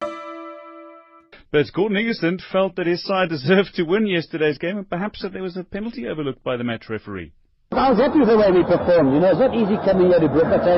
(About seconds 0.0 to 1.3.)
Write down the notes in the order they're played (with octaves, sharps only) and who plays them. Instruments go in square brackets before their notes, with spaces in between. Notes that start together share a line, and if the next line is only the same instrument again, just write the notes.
[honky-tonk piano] E4 D5